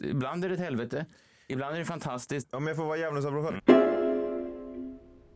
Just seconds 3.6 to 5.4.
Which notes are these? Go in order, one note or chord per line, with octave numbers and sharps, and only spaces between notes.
C4 F4 G#4 D5 E5